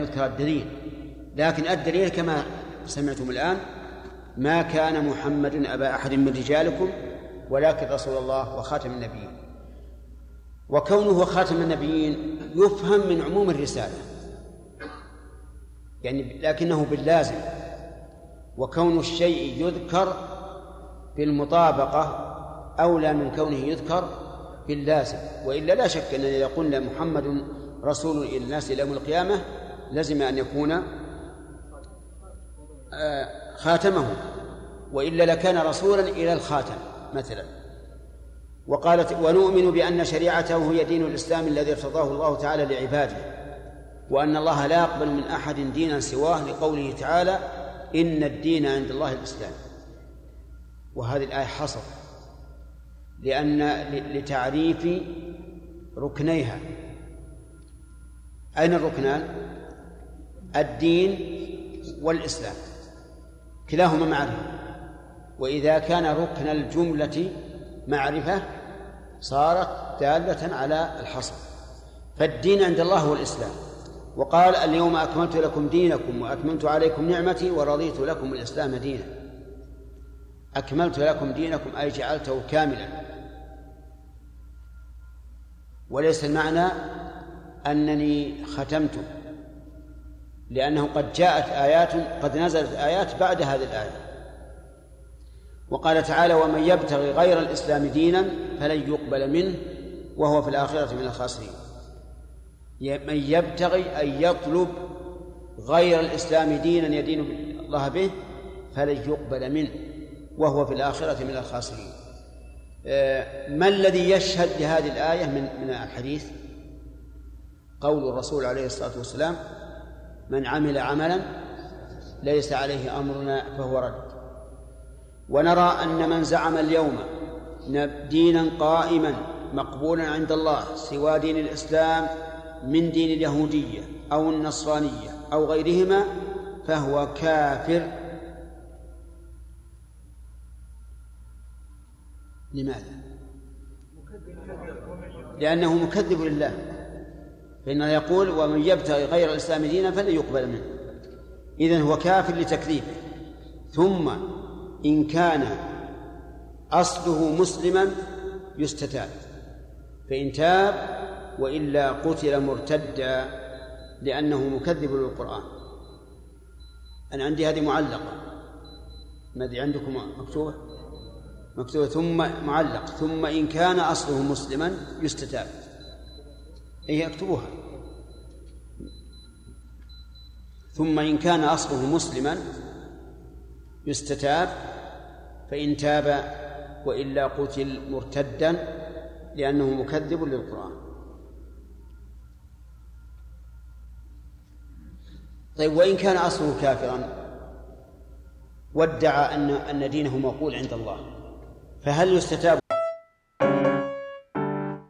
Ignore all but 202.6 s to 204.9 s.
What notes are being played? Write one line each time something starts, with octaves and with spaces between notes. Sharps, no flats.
E5
D2 C#3 G3 C#5
C#5
D2 D3 G3 A4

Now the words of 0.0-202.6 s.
يذكر الدليل. لكن الدليل كما سمعتم الآن ما كان محمد أبا أحد من رجالكم ولكن رسول الله وخاتم النبيين. وكونه خاتم النبيين يفهم من عموم الرسالة. يعني لكنه باللازم. وكون الشيء يذكر بالمطابقة أولى من كونه يذكر باللازم. وإلا لا شك أننا إذا قلنا محمد رسول إلى الناس إلى يوم القيامة لزم أن يكون آه، خاتمه. وإلا لكان رسولا إلى الخاتم. مثلا. وقالت ونؤمن بأن شريعته هي دين الإسلام الذي ارتضاه الله تعالى لعباده وأن الله لا يقبل من أحد دينا سواه لقوله تعالى إن الدين عند الله الإسلام وهذه الآية حصر لأن لتعريف ركنيها. أين الركنان؟ الدين والإسلام. كلاهما معرفة وإذا كان ركن الجملة معرفة صارت دالة على الحصر. فالدين عند الله هو الإسلام. وقال اليوم أكملت لكم دينكم وأتممت عليكم نعمتي ورضيت لكم الإسلام دينا. أكملت لكم دينكم أي جعلته كاملا. وليس المعنى أنني ختمت لأنه قد جاءت آيات قد نزلت آيات بعد هذه الآية. وقال تعالى ومن يبتغي غير الإسلام دينا فلن يقبل منه وهو في الآخرة من الخاسرين. من يبتغي أن يطلب غير الإسلام دينا يدين الله به فلن يقبل منه وهو في الآخرة من الخاسرين. آه، ما الذي يشهد لهذه الآية من من الحديث؟ قول الرسول عليه الصلاة والسلام من عمل عملا ليس عليه أمرنا فهو رد. ونرى أن من زعم اليوم دينا قائما مقبولا عند الله سوى دين الإسلام من دين اليهودية أو النصرانية أو غيرهما فهو كافر. لماذا؟ لأنه مكذب لله. فإنه يقول ومن يبتغي غير الإسلام دينا فلن يقبل منه. إذن هو كافر لتكذيبه. ثم إن كان أصله مسلما يستتاب فإن تاب وإلا قتل مرتدا لأنه مكذب للقرآن. أنا عندي هذه معلقة. ما أدري عندكم مكتوبة؟ مكتوبة ثم معلق. ثم إن كان أصله مسلما يستتاب. أي أكتبوها. ثم إن كان أصله مسلما يستتاب فإن تاب وإلا قتل مرتدا لأنه مكذب للقرآن. طيب وإن كان أصله كافرا وادعى أن أن دينه مقول عند الله فهل يستتاب